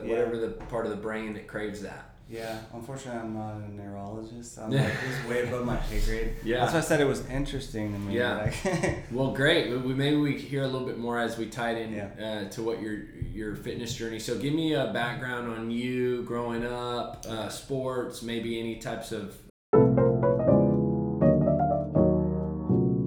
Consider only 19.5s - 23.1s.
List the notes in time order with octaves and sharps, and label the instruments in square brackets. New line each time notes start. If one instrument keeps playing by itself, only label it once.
[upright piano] C2 A#2 F3 A3 A4 B4
A#4 C5
B4 C#5
D#5
E2 C#3 F3 G#3 B3 C5 D5
D#2 D3 F#3 A#3 C#5 D#5
D#5
D5 E5
F5
D5 E5
D#2 D#3 F#3 C#5 D#5
C#2 B2 F#3 A3